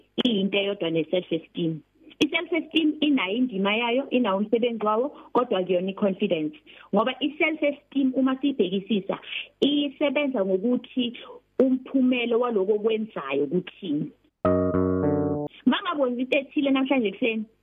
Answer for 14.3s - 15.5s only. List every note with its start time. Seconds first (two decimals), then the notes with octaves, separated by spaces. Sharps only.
14.45 F#2 D#5
14.74 F#2
15.03 D3